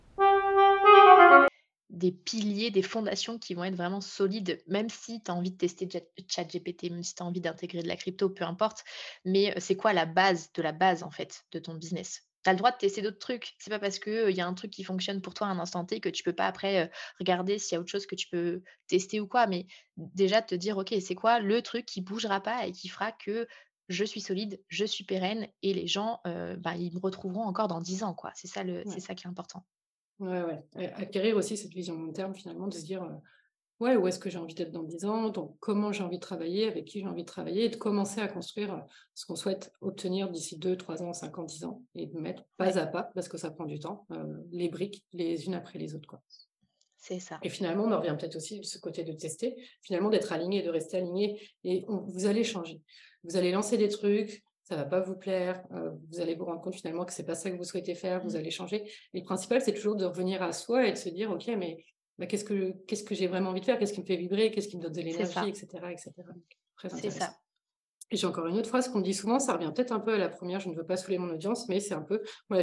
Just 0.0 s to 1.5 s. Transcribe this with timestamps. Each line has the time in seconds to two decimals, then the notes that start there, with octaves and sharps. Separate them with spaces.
0.19 G4
0.56 G4
0.85 G#4
0.94 G4
1.06 F#4
1.19 F4
1.30 C#4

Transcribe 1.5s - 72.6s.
des piliers, des fondations qui vont être vraiment solides, même si tu as envie de tester ChatGPT, même si tu as envie d'intégrer de la crypto, peu importe. Mais c'est quoi la base de la base, en fait, de ton business? Tu as le droit de tester d'autres trucs. C'est pas parce qu'il il y a un truc qui fonctionne pour toi à un instant T que tu peux pas après regarder s'il y a autre chose que tu peux tester ou quoi. Mais déjà, te dire, OK, c'est quoi le truc qui bougera pas et qui fera que je suis solide, je suis pérenne et les gens, bah, ils me retrouveront encore dans 10 ans. quoi. C'est ça, le, c'est ça qui est important. Ouais, ouais. Acquérir aussi cette vision long terme, finalement, de se dire, ouais, où est-ce que j'ai envie d'être dans 10 ans, donc comment j'ai envie de travailler, avec qui j'ai envie de travailler, et de commencer à construire euh, ce qu'on souhaite obtenir d'ici 2, 3 ans, 5 ans, 10 ans, et de mettre pas à pas, parce que ça prend du temps, euh, les briques les unes après les autres. Quoi. C'est ça. Et finalement, on en revient peut-être aussi de ce côté de tester, finalement d'être aligné, de rester aligné, et vous allez changer. Vous allez lancer des trucs, ça va pas vous plaire, euh, vous allez vous rendre compte finalement que c'est pas ça que vous souhaitez faire, vous mmh. allez changer. Et le principal, c'est toujours de revenir à soi et de se dire, ok, mais bah, qu'est-ce que qu'est-ce que j'ai vraiment envie de faire, qu'est-ce qui me fait vibrer, qu'est-ce qui me donne de l'énergie, etc., etc. C'est ça. Et j'ai encore une autre phrase qu'on me dit souvent, ça revient peut-être un peu à la première, je ne veux pas saouler mon audience, mais c'est un peu, voilà,